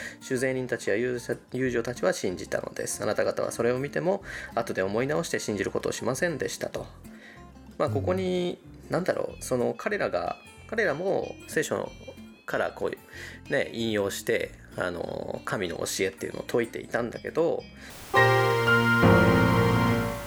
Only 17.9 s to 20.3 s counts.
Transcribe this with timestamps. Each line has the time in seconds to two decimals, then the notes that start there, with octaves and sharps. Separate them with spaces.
18.14 A#2 G4 A#4 C5 C6 A#6
18.67 F6
19.02 G#1 F2 A2 F3